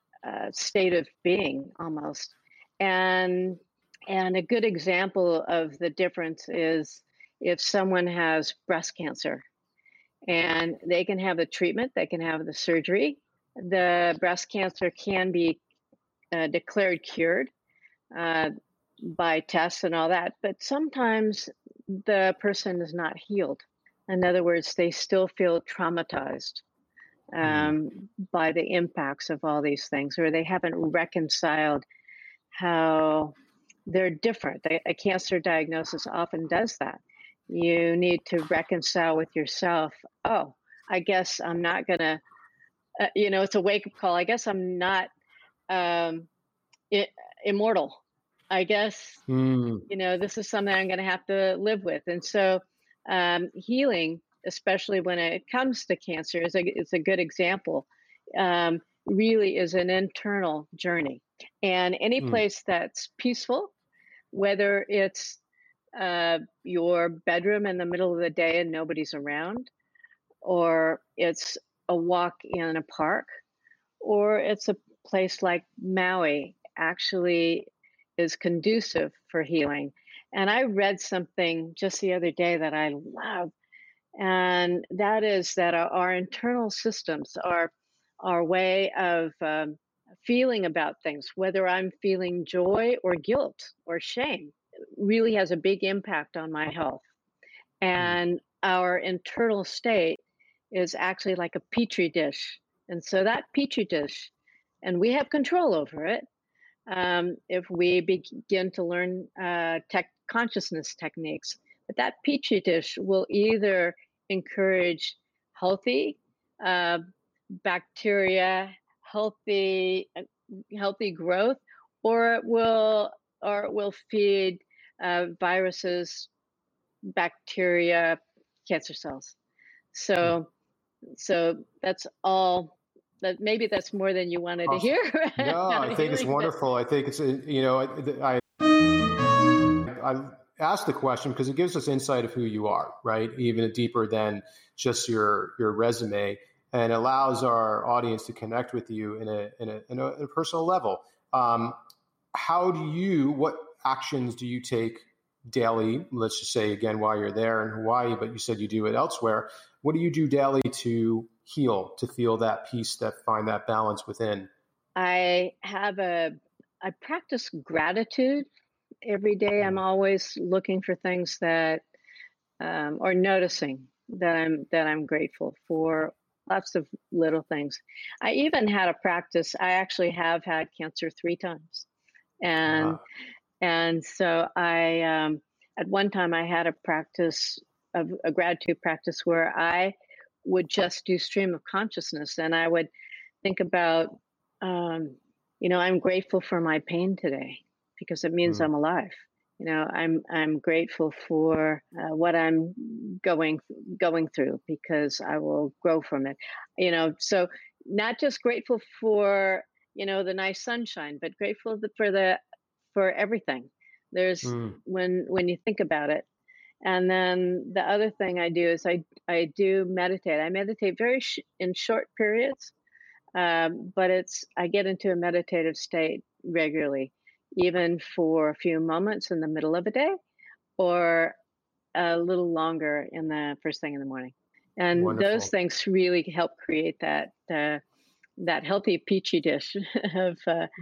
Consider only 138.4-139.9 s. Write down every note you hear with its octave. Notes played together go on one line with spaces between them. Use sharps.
D#4 D#5
E2
A3
B2 C#5
D#4
E2